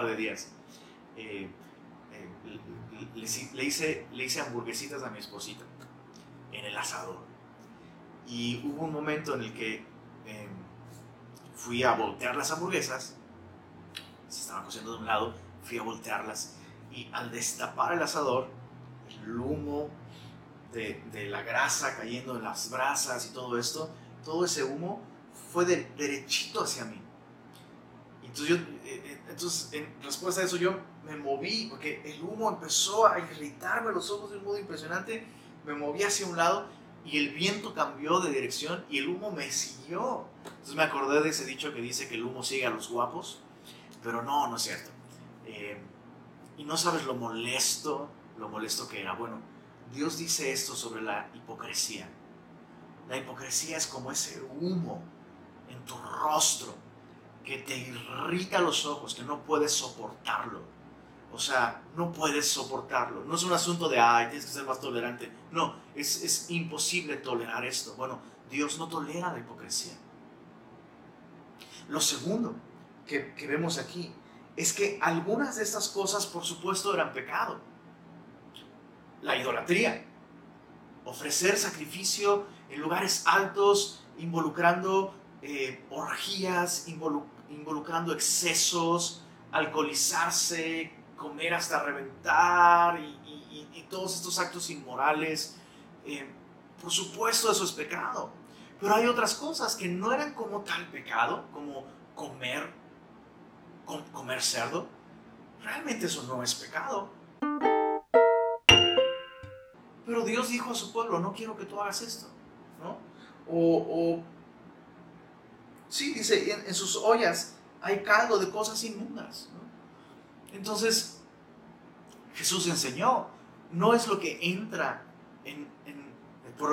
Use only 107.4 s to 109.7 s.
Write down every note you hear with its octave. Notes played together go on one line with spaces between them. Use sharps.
D4
D#4 G4 A4
A#4 E5
F4 F7
C5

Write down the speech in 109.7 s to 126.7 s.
Pero Dios dijo a su pueblo, no quiero que tú hagas esto. ¿no? O, o sí, dice, en, sus ollas hay caldo de cosas inmundas. Entonces, Jesús enseñó, no es lo que entra por